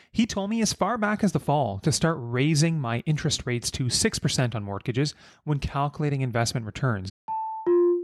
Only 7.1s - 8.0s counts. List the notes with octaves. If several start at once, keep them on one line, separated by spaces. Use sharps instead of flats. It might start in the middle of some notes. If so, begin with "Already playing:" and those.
A5
F4